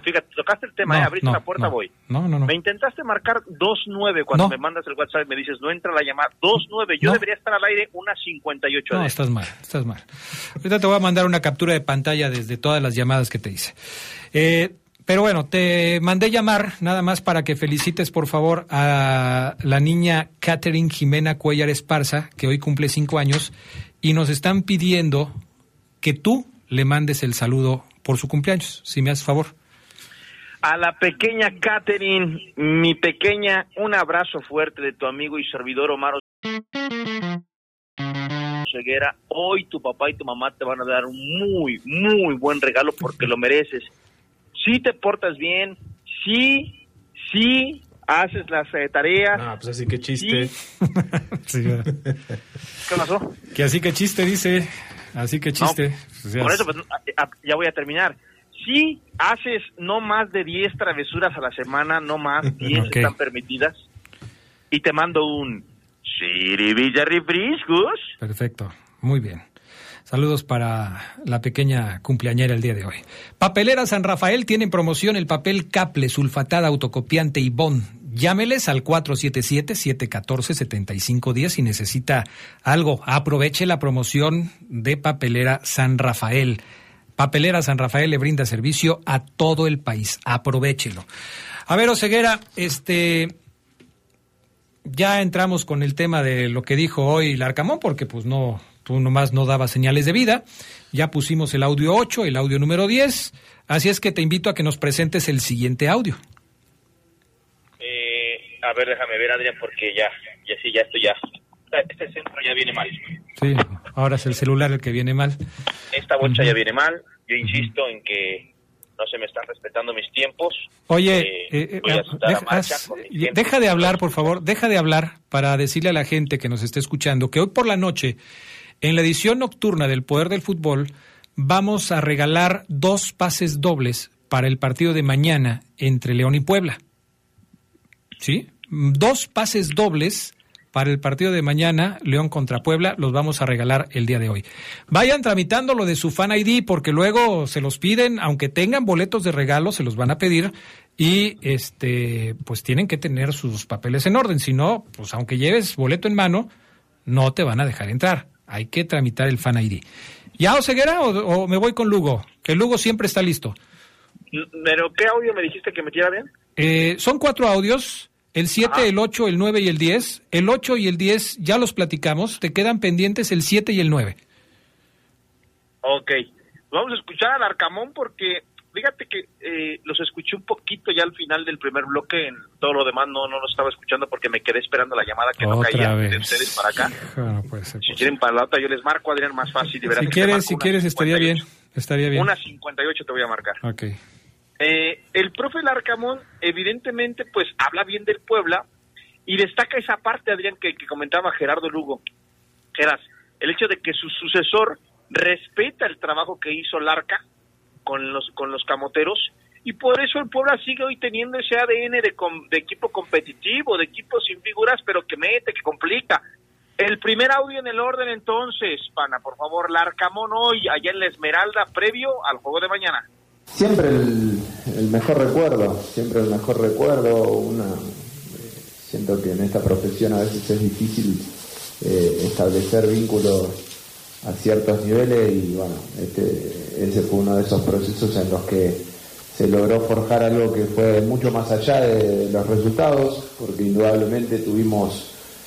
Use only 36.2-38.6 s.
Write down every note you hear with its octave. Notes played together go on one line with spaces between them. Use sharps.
A3
C#4
A#3
A3
F3
C#3
C#3
D3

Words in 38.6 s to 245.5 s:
Ceguera. Hoy tu papá y tu mamá te van a dar un muy, muy buen regalo porque lo mereces. Si te portas bien, si, si haces las eh, tareas. Ah, pues así que chiste. Sí. ¿Qué pasó? que así que chiste, dice. Así que chiste. Pues Por es- eso, pues, a- a- ya voy a terminar. Si haces no más de 10 travesuras a la semana, no más, 10 Ok. están permitidas, y te mando un. Perfecto, muy bien. Saludos para la pequeña cumpleañera el día de hoy. Papelera San Rafael tiene en promoción el papel Caple, sulfatada, autocopiante y Bon. Llámeles al 477-714-7510 si necesita algo. Aproveche la promoción de Papelera San Rafael. Papelera San Rafael le brinda servicio a todo el país. Aprovechelo. A ver, Oseguera, este, ya entramos con el tema de lo que dijo hoy Larcamón, porque pues no, tú nomás no dabas señales de vida. Ya pusimos el audio 8, el audio número 10. Así es que te invito a que nos presentes el siguiente audio. Eh, a ver, déjame ver, Adrián, porque ya, ya sí, ya estoy ya. Este centro ya viene mal. Sí, ahora es el celular el que viene mal. Esta bocha ya viene mal. Yo insisto en que no se me están respetando mis tiempos. Oye, Eh, eh, eh, voy a asustar a deja, deja de hablar, por favor, deja de hablar para decirle a la gente que nos esté escuchando que hoy por la noche, en la edición nocturna del Poder del Fútbol, vamos a regalar dos pases dobles para el partido de mañana entre León y Puebla. ¿Sí? Dos pases dobles para el partido de mañana, León contra Puebla, los vamos a regalar el día de hoy. Vayan tramitando lo de su Fan ID porque luego se los piden, aunque tengan boletos de regalo, se los van a pedir y este pues tienen que tener sus papeles en orden, si no, pues aunque lleves boleto en mano, no te van a dejar entrar. Hay que tramitar el Fan ID. ¿Ya Oseguera o, o me voy con Lugo? Que Lugo siempre está listo. ¿Pero qué audio me dijiste que metiera bien? Eh, son cuatro audios, el 7, el 8, el 9 y el 10. El 8 y el 10 ya los platicamos, te quedan pendientes el 7 y el 9. Ok, vamos a escuchar al Arcamón porque fíjate que eh, los escuché un poquito ya al final del primer bloque, en todo lo demás no, no lo estaba escuchando porque me quedé esperando la llamada que no Otra caía vez. de ustedes para acá. Hijo, no puede ser Si quieren para la otra yo les marco, Adrián, más fácil. de Si quieres, si quieres estaría bien, estaría bien. Una 58 te voy a marcar. Ok. Eh, el profe Larcamón, evidentemente, pues habla bien del Puebla y destaca esa parte, Adrián, que, comentaba Gerardo Lugo. Geras, el hecho de que su sucesor respeta el trabajo que hizo Larca con los, con los camoteros y por eso el Puebla sigue hoy teniendo ese ADN de, de equipo competitivo, de equipo sin figuras, pero que mete, que complica. El primer audio en el orden entonces, pana, por favor, Larcamón hoy, allá en la Esmeralda, previo al juego de mañana. Siempre el, mejor recuerdo, siempre el mejor recuerdo. Eh, siento que en esta profesión a veces es difícil eh, establecer vínculos a ciertos niveles y bueno, este, ese fue uno de esos procesos en los que se logró forjar algo que fue mucho más allá de los resultados, porque indudablemente tuvimos